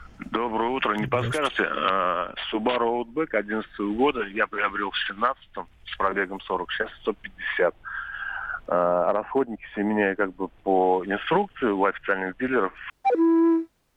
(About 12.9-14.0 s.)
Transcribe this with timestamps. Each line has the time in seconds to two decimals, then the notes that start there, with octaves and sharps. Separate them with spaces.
13.05 G5
13.11 B4
13.17 E4